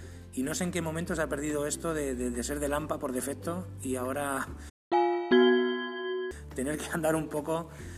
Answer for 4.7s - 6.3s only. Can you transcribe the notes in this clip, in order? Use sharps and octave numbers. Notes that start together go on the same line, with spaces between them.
F4 F5 G#5
B3 F#4 G#6 G7